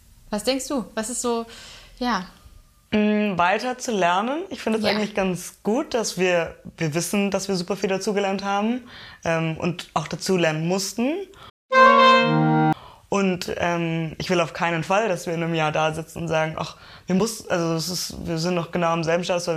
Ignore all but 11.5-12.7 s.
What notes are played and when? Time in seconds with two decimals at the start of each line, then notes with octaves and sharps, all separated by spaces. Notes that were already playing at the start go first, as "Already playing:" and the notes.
11.72 A#3 C5
11.85 C#5
11.98 C5
12.18 D#3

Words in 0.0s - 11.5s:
Was denkst du? Was ist so, ja, weiter zu lernen. Ich finde es ja. eigentlich ganz gut, dass wir, wir wissen, dass wir super viel dazugelernt haben ähm, und auch dazulernen mussten.